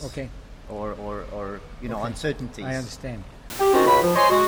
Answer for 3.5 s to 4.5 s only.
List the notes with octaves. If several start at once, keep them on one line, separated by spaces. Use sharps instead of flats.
G4
D#3 C4 C#4 F4 F#4
C#2 F#4 B5
F3
C5 C#5 D#5 G#5 C6
G#3 F#4